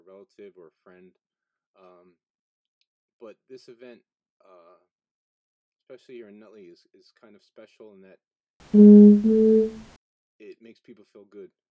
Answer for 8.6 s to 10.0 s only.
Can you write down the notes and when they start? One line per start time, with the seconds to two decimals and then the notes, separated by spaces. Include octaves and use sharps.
8.74 G#3
9.24 A3